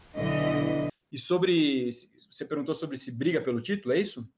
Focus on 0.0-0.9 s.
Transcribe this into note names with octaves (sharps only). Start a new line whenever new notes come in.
B1 D3 E3 D#5